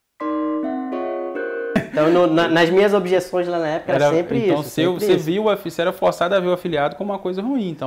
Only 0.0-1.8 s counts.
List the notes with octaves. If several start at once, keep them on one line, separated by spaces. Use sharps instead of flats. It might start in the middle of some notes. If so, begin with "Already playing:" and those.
D#4 A#4 D5 C6 D6 B6
C4 E5 F#5
F4 G#4 C#5 D#5 F#5 C#6
D4 G4 A#4 C5 F#6 G6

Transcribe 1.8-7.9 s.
Então, no- na- nas minhas objeções lá na época era, sempre então, isso. se sempre você isso. viu, você era forçado a ver o afiliado como uma coisa ruim, então.